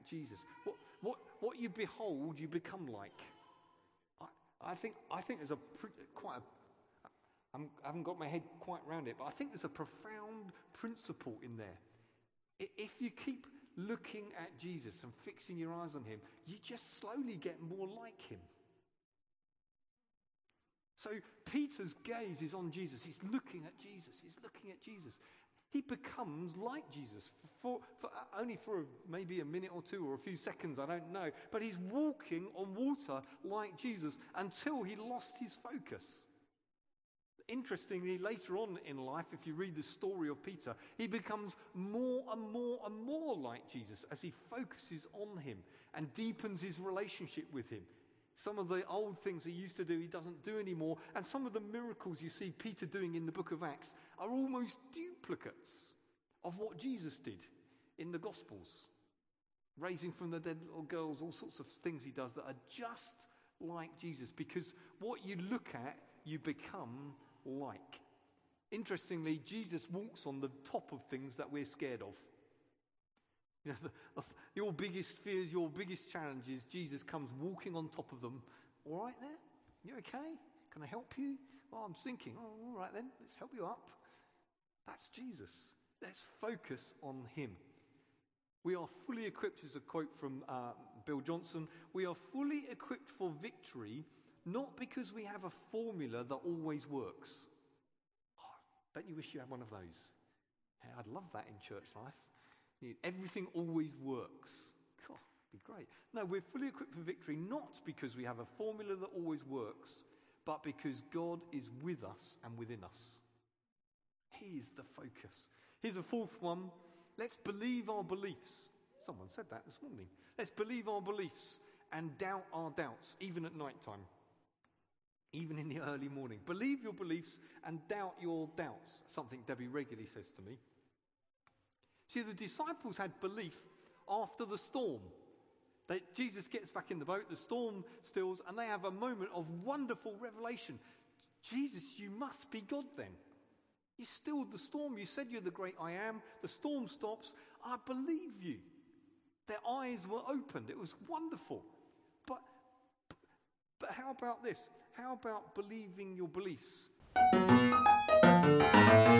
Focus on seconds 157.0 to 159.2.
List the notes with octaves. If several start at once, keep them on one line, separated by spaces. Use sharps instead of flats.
F#5
F#3
B2
D#6
G#5
D#5
F3
D3
D2
G#2
A2
A#2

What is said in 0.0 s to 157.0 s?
Jesus. What, what, what you behold, you become like. I, I, think, I think there's a quite a I'm, I haven't got my head quite around it, but I think there's a profound principle in there. If you keep looking at Jesus and fixing your eyes on him, you just slowly get more like him. So Peter's gaze is on Jesus. He's looking at Jesus. He's looking at Jesus. He becomes like Jesus for, for, uh, only for maybe a minute or two or a few seconds, I don't know. But he's walking on water like Jesus until he lost his focus. Interestingly, later on in life, if you read the story of Peter, he becomes more and more and more like Jesus as he focuses on him and deepens his relationship with him. Some of the old things he used to do, he doesn't do anymore. And some of the miracles you see Peter doing in the book of Acts are almost duplicates of what Jesus did in the Gospels. Raising from the dead little girls, all sorts of things he does that are just like Jesus. Because what you look at, you become like. Interestingly, Jesus walks on the top of things that we're scared of. You know, the, your biggest fears, your biggest challenges, Jesus comes walking on top of them. All right there? You okay? Can I help you? Well, I'm sinking. Oh, all right then, let's help you up. That's Jesus. Let's focus on him. We are fully equipped, is a quote from uh, Bill Johnson. We are fully equipped for victory, not because we have a formula that always works. Oh, don't you wish you had one of those? I'd love that in church life. Everything always works. God, be great. No, we're fully equipped for victory not because we have a formula that always works, but because God is with us and within us. He is the focus. Here's a fourth one. Let's believe our beliefs. Someone said that this morning. Let's believe our beliefs and doubt our doubts, even at night time, even in the early morning. Believe your beliefs and doubt your doubts. Something Debbie regularly says to me. See, the disciples had belief after the storm. They, Jesus gets back in the boat, the storm stills, and they have a moment of wonderful revelation. Jesus, you must be God then. You stilled the storm. You said you're the great I am. The storm stops. I believe you. Their eyes were opened. It was wonderful. But, how about this? How about believing your beliefs